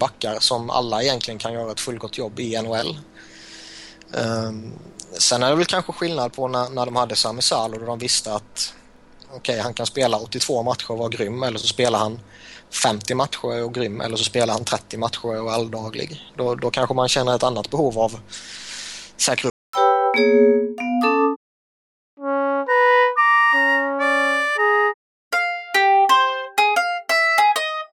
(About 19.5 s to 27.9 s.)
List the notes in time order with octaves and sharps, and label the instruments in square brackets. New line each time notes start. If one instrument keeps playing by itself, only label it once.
[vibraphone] G4 B4 C#5 G5 B5 E6
A#3 B3 G#4 C#5
B3 F5
C#4 A4 A5 D6 D#6
[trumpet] C#4
[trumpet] B4 [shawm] A#5
[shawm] A#5 [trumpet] D6
[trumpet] C#4
[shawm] D5
[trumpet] G#4 [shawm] A#5
[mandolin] F5
G4
C5
G#4
F5
E5
G#4
D#5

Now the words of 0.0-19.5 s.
backar som alla egentligen kan göra ett fullgott jobb i NHL. Um, ehm, sen är det väl kanske skillnad på när, när de hade Sami Salo då de visste att okej, okay, han kan spela 82 matcher och vara grym eller så spelar han 50 matcher och är grym eller så spelar han 30 matcher och är alldaglig. Då, då kanske man känner ett annat behov av säkra